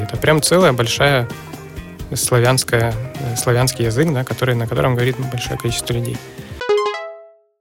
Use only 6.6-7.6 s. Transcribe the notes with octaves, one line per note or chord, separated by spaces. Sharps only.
B4
G#4
C6
G#4
E5